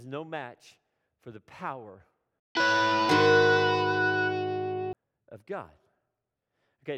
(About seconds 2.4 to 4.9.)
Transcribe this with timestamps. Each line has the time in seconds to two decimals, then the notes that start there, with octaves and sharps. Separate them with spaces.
2.57 E4 B4 C#5
3.09 G#2 D#3 F#4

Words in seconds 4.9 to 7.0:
of God. Okay,